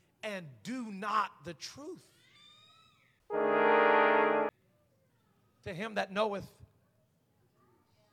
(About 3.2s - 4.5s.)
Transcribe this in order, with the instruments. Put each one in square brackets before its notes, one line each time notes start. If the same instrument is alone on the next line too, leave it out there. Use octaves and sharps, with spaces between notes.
[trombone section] D#3 A3 D4 G#4 A#4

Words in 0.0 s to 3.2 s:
and do not the truth.